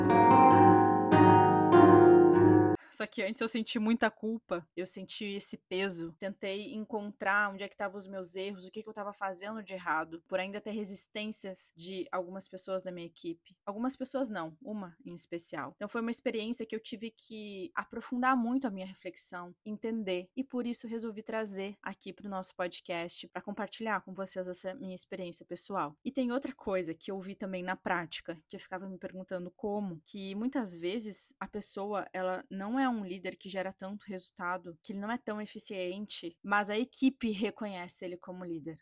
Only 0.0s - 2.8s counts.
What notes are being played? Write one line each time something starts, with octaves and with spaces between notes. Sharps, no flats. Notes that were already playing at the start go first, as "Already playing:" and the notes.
Already playing: G#2 F#3 C#4
A#3
C4
G#2 F#3 C4
G#2 D#3 F#3 D#4
G#2 D#3 F#3 F4
G#2 F#3